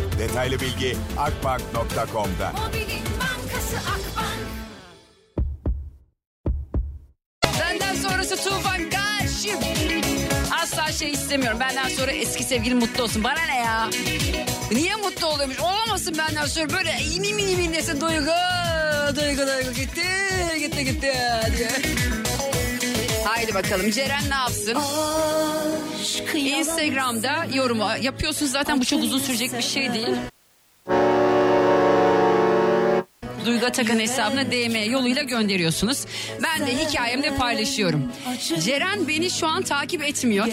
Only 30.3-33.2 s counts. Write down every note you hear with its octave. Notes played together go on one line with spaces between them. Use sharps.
A#2 D3 F#3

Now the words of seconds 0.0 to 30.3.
Detaylı bilgi akbank.com'da. Mobilin bankası Akbank. Sonrası Tufan karşı. Asla şey istemiyorum. Benden sonra eski sevgilim mutlu olsun. Bana ne ya? Niye mutlu oluyormuş? Olamasın benden sonra böyle mini mini mini desin duygu. Duygu duygu gitti. Gitti gitti diye. Haydi bakalım Ceren ne yapsın? Instagram'da yorum yapıyorsunuz zaten bu çok uzun sürecek bir şey değil.